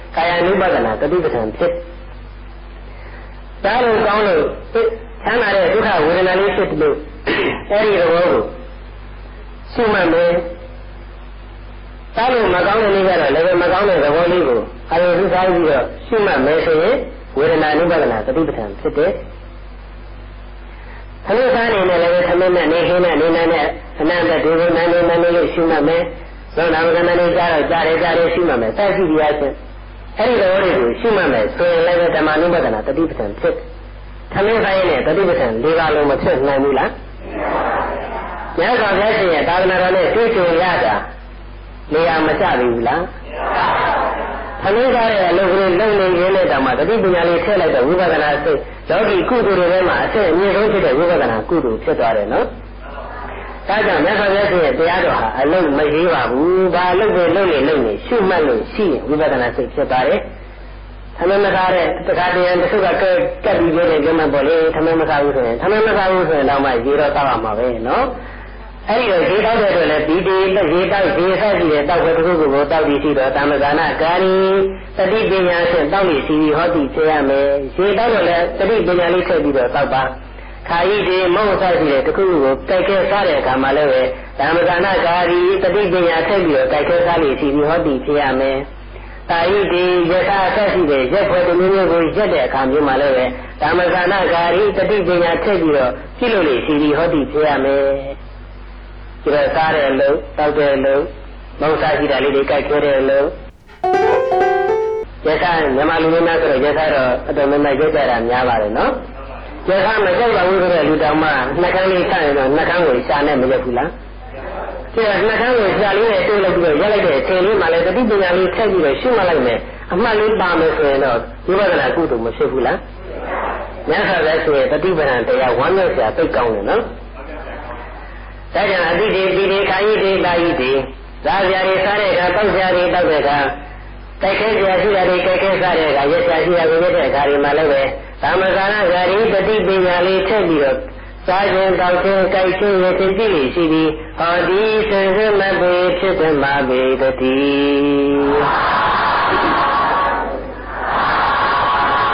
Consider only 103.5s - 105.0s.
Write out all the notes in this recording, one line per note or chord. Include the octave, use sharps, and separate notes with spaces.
F#4
G4
A4
B4
C5
F#4
G4
A4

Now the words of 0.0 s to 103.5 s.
ကာယ ानु ပဒနာတတိပဒံဖြစ်။ ဒါလို့ကောင်းလို့ချမ်းသာတဲ့ဒုက္ခဝေဒနာလေးဖြစ်လို့အဲ့ဒီသဘောကိုရှုမှတ်မယ်။ဒါလို့မကောင်းတဲ့နေ့ကတော့လည်းမကောင်းတဲ့သဘောလေးကိုအာရုံပြုထားပြီးတော့ရှုမှတ်မယ်ဆိုရင် ဝေဒနာ ानु ပဒနာတတိပဒံဖြစ်တယ်။ ခလုသားနေနဲ့လည်းသမင်းနဲ့နေခင်းနဲ့နေနေနဲ့အနန္တဒီလိုနန်းနေနန်းနေလို့ရှုမှတ်မယ်။သောနာမကနနေကြတော့ကြားတယ်ကြားတယ်ရှုမှတ်မယ်။စိုက်ကြည့်ပြရချင်းအဲ့ဒီတော်တွေကိုရှုမှတ်မယ်ဆိုရင်လည်းဓမ္မနုပဒနာတတိပဋ္ဌာန်ဖြစ်။သမင်းဆိုင်နဲ့တတိပဋ္ဌာန်၄ပါးလုံးမဖြစ်နိုင်ဘူးလား။မြတ်စွာဘုရားရှင်ရဲ့သာသနာတော်နဲ့တွေ့ကြုံရတာနေရာမကျပြီဘူးလား။သမင်းသားရဲ့အလုပ်ကလေးလုံနေရင်းနဲ့တောင်မှတတိပညာလေးထည့်လိုက်တော့ဝိပဿနာစိတ်လောကီကုသိုလ်တွေထဲမှာအဆက်အမြင့်ဆုံးဖြစ်တဲ့ဝိပဿနာကုသိုလ်ဖြစ်သွားတယ်နော်။ဒါကြောင့်မြတ်စွာဘုရားရှင်ရဲ့တရားတော်ဟာအလုံးမရေးပါဘူး။ဘာအလုံးပဲလုံးနေလုံးနေရှုမှတ်လို့ရှိရင်ဝိပဿနာစိတ်ဖြစ်သွားတယ်။သမမကားတဲ့တခါတည်းတချို့ကကကပ်ပြီးနေတဲ့ကျမပေါ့လေသမမကားဘူးဆိုရင်သမမကားဘူးဆိုရင်တော့မှရေတော့တောက်ရမှာပဲနော်။အဲ့ဒီတော့ရေတောက်တဲ့အတွက်လည်းဒီဒီလက်ရေတောက်ရေဆက်စီတဲ့တောက်ပဲတစ်ခုခုကိုတောက်ပြီးရှိတော့တာမဇာနာကာရီတတိပညာဖြင့်တောက်လို့ရှိပြီးဟောတိဖြစ်ရမယ်ရေတောက်တော့လည်းတတိပညာလေးထည့်ပြီးတော့တောက်ပါခါဤဒီမဟုတ်ဆိုင်တဲ့တစ်ခုခုကိုတိုက်ခဲစားတဲ့အခါမှာလည်းပဲတာမဇာနာကာရီတတိပညာထည့်ပြီးတော့တိုက်ခဲစားလို့ရှိပြီးဟောတိဖြစ်ရမယ်တာယိတိယထာဆက်ရှိတဲ့ရက်ဖွယ်တစ်မျိုးမျိုးကိုရက်တဲ့အခါမျိုးမှာလည်းပဲဓမ္မဇာနာကာရီတတိပညာထည့်ပြီးတော့ပြုလို့လေရှိပြီးဟောတိဖြစ်ရမယ်ကျတော့စားတဲ့အလုံးတောက်တဲ့အလုံးမောင်စားရှိတာလေးတွေကြိုက်ခဲတဲ့အလုံး